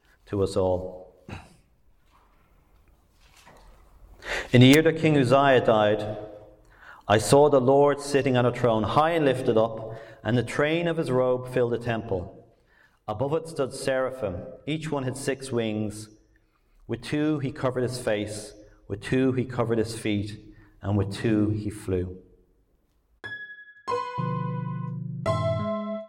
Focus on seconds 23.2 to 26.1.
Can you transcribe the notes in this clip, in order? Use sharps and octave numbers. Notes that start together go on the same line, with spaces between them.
G#6
B4 B5 C6
B2 D3 F3
G2 A#2 D#3 E5 C6
G#3